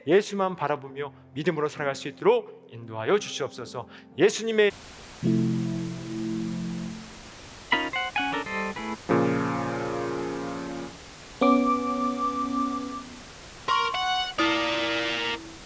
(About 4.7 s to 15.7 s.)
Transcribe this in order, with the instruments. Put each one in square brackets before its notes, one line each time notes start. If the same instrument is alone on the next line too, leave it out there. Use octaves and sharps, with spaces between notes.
[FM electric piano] C3 F3 A3 E4
[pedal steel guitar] C#4 D#4 F4 A#4 B5
C5 F#5
C#4 F#5 G#5
C#4 D4 A4 A#4
G3 A4 C5 D#5
A3 E4 G#4 B4
[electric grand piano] A#2 C#3 F3
[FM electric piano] B3 C#4 D6
[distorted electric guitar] A#4 [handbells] C6 C#6
[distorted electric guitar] F#5
[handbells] E4 D#6 [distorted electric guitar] A#4 D5